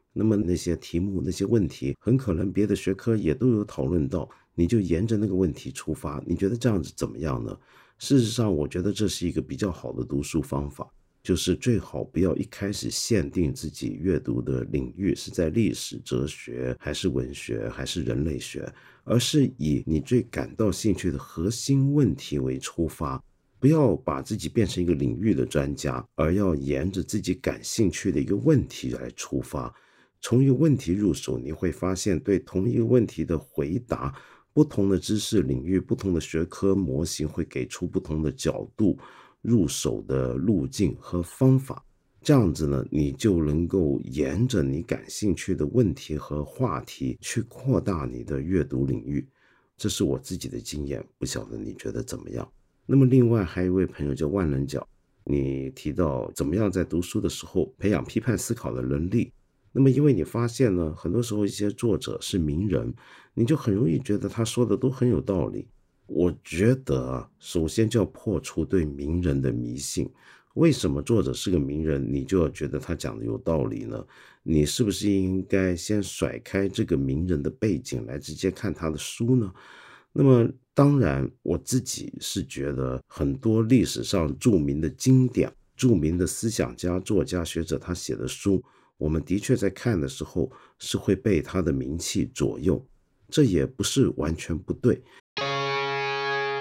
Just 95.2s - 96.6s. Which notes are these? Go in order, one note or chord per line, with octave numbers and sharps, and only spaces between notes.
G#4 C#5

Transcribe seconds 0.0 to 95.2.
那么那些题目、那些问题，很可能别的学科也都有讨论到。你就沿着那个问题出发，你觉得这样子怎么样呢？事实上，我觉得这是一个比较好的读书方法，就是最好不要一开始限定自己阅读的领域是在历史、哲学，还是文学，还是人类学，而是以你最感到兴趣的核心问题为出发，不要把自己变成一个领域的专家，而要沿着自己感兴趣的一个问题来出发，从一个问题入手，你会发现对同一个问题的回答。不同的知识领域、不同的学科模型会给出不同的角度入手的路径和方法，这样子呢，你就能够沿着你感兴趣的问题和话题去扩大你的阅读领域。这是我自己的经验，不晓得你觉得怎么样？那么，另外还有一位朋友叫万能角，你提到怎么样在读书的时候培养批判思考的能力。那么，因为你发现呢，很多时候一些作者是名人，你就很容易觉得他说的都很有道理。我觉得啊，首先就要破除对名人的迷信。为什么作者是个名人，你就要觉得他讲的有道理呢？你是不是应该先甩开这个名人的背景来直接看他的书呢？那么，当然，我自己是觉得很多历史上著名的经典、著名的思想家、作家、学者他写的书。我们的确在看的时候是会被他的名气左右，这也不是完全不对，